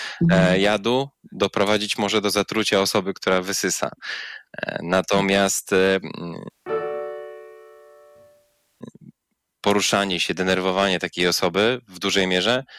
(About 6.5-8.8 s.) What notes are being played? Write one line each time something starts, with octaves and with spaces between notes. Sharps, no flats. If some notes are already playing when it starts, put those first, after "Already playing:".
F#4 A4 D5 E6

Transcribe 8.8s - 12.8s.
poruszanie się, denerwowanie takiej osoby w dużej mierze